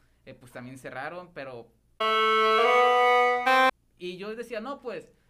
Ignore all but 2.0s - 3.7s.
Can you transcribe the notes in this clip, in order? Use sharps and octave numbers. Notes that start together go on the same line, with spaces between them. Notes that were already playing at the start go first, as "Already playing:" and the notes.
Already playing: A3
A#3
B3
C4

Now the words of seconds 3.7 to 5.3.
Y yo decía, no, pues